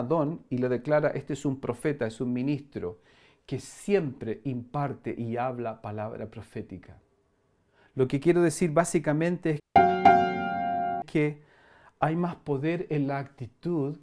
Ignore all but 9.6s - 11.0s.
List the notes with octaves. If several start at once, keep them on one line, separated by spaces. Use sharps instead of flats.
F#3 F5 G5
F#3 F5 G5